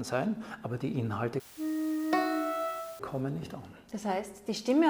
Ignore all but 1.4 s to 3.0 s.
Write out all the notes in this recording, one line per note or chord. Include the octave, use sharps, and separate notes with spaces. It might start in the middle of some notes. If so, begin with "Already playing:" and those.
D#4
F#4 E5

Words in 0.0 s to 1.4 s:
sein, aber die Inhalte